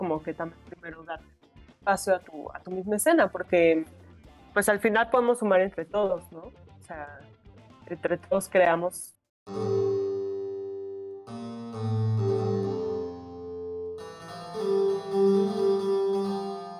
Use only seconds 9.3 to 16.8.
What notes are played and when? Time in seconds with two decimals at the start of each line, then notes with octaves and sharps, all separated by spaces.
9.47 G2
9.54 A2
9.61 G2
11.27 A#2
11.73 A2
12.18 G2
12.28 A2
12.39 G2
12.63 F2
13.98 E3
14.20 E3
14.28 F3
14.54 A3
14.59 G3
14.88 E3
15.11 G3
15.26 G3
15.34 A3
15.47 F3
15.57 G3
15.79 G3
16.13 G3
16.25 F3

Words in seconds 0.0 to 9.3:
como que también primero dar espacio a tu, a tu misma escena, porque pues al final podemos sumar entre todos, ¿no? O sea, entre todos creamos